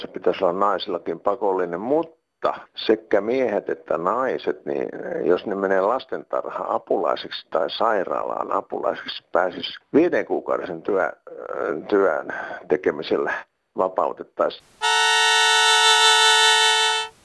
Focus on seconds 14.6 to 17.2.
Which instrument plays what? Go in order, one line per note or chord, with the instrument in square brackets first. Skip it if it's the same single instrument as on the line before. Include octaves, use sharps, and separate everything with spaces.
[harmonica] A4 F#5 A#5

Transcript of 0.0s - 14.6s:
se pitäisi olla naisillakin pakollinen, mutta sekä miehet että naiset, niin jos ne menee lastentarha apulaiseksi tai sairaalaan apulaiseksi, pääsisi viiden kuukauden työ, työn tekemisellä vapautettaisiin